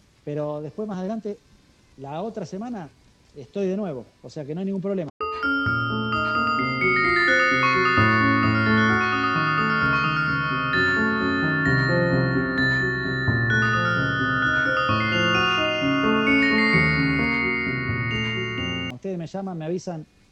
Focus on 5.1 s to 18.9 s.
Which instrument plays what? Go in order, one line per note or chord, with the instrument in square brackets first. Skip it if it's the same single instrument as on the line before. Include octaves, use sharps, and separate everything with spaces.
[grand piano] A4 [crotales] D#6
[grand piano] C#4 [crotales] F6
[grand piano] A#2 [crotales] F6
[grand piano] A3
[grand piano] D#4 [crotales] D#6
[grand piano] A#3 [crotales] D#6
[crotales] D#6
[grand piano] C3 [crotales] C7
[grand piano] F#3 [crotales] C#7
[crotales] A#6
[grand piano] F4 [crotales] C7
[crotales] A6
[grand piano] C4 [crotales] F#6
[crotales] D#6
[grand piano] C3
[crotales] C#6
[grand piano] F#3 [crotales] C#6
[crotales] D#6
[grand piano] A2 [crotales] D#6
[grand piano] C#4
[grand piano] A2 [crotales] D#6
[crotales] F6
[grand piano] A3 [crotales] A6
[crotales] F#6
[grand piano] F#4 [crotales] F6
[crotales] C#6
[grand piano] C#4 [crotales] D#6
[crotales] D#6
[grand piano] D#3 [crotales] C#6
[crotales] D#6
[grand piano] A3 [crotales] D#6
[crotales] F6
[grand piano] C#2 [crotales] F6
[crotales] C#6
[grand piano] D#3 [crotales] D#6
[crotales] F6
[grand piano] C#2 [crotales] F6
[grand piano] C3
[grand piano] F#2 [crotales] A6
[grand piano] A3
F#2
D#3
[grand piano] C2 [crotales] A#6
[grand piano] F3
C2
C3
[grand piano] C2 [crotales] A6
[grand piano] F#3
C2
A#2
[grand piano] A3 [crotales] F#6
[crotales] D#6
[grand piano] F3 [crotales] D#6
[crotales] F6
[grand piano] C#2
C3
[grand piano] D#4 [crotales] F#6
[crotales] F#6
[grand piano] C4 [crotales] F6
[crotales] D#6
[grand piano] A2 [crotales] C#6
[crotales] C7
[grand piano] F3 [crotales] F7
[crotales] F7
[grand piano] F#4 [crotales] D#7
[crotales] F7
D#7
[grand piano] D#4
C#3
A3
[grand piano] C#4 [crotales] C#7
[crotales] A#6
[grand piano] A3
[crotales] C7
[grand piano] D#2 [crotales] C#7
[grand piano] C#3
A#3
F#3
C2
A#2
[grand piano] A3 [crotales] F7
[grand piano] F#3
[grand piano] F2 [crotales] F7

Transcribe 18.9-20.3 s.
Ustedes me llaman, me avisan